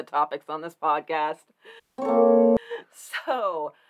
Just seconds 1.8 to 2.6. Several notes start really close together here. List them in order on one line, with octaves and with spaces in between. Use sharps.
C4 C#5 A4 A#3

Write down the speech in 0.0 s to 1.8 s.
topics on this podcast.